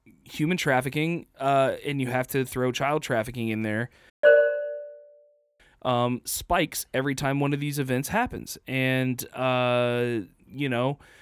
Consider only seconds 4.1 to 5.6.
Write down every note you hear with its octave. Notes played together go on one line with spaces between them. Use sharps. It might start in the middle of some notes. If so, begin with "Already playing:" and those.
A#4 C5 D5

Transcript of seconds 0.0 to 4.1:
human trafficking, uh, and you have to throw child trafficking in there,